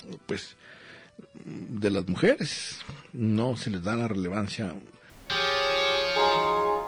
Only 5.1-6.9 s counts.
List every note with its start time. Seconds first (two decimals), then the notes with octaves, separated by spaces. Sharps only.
5.30 F3 G4 G#4 C#5 C#6
6.16 F#3 D#4 F4 G#4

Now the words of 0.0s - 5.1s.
pues, de las mujeres. No se les da la relevancia